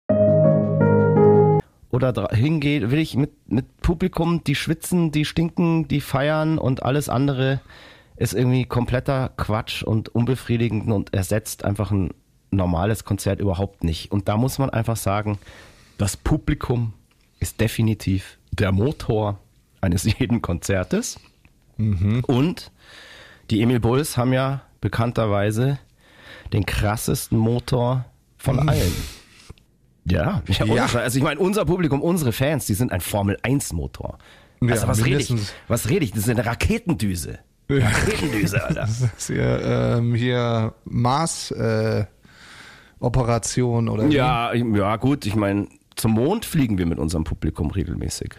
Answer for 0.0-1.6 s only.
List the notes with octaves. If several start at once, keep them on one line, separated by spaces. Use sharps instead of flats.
G#2 D#5
D#3
G#2 C#5
D#3
G#2 A#4
D#3
G#2 G#4
D#3